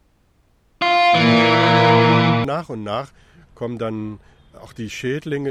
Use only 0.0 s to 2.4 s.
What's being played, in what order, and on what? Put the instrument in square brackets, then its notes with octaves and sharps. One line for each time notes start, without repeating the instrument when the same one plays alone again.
[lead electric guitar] F4
[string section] A#2 [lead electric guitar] E3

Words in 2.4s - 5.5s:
nach und nach kommen dann auch die Schädlinge